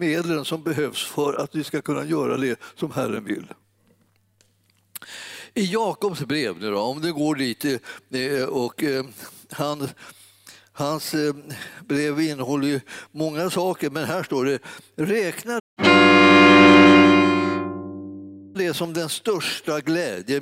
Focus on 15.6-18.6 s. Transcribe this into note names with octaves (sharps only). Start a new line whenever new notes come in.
G2 F#3 F4